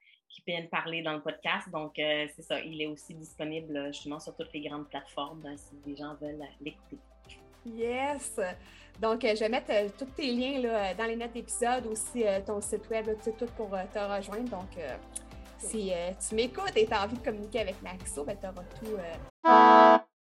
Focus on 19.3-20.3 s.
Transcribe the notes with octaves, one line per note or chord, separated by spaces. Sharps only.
A3 B3 E4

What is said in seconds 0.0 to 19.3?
qui viennent parler dans le podcast. Donc, c'est ça. Il est aussi disponible justement sur toutes les grandes plateformes si les gens veulent l'écouter. Yes! Donc, je vais mettre tous tes liens là, dans les notes d'épisode, aussi ton site web, tout pour te rejoindre. Donc, si euh, tu m'écoutes et tu as envie de communiquer avec Maxo, ben, tu auras tout euh,